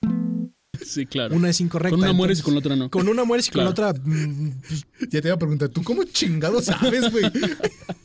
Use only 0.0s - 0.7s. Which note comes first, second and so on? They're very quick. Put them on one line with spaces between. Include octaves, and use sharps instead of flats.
A3 F3 B3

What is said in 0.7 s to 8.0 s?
sí, claro. Una es incorrecta. Con una mueres y entonces- con la otra no. Con una mueres y con la otra. mm, pues, Ya te iba a preguntar, ¿tú cómo chingado sabes, güey?